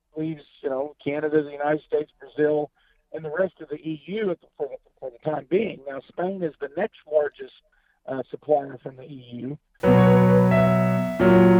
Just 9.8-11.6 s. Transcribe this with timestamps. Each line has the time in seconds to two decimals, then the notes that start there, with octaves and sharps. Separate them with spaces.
9.83 B2 F#3 B4
9.98 C#5
10.06 B4
10.29 B4
10.51 E5
11.20 A#2 F#3